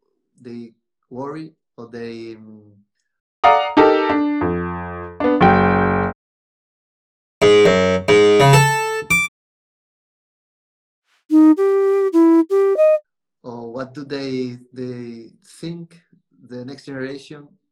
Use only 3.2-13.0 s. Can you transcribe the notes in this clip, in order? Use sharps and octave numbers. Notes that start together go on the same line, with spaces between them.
D5 F5 F#5 A#5 D#6
D#4 G4 A4 A#4
D4
F2
B3 D4
F#1 F#3 G5
G#2
F#2
G#2
C#3
A4
D6
D#4
G4
E4
G4
D#5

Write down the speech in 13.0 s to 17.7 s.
or what do they they think the next generation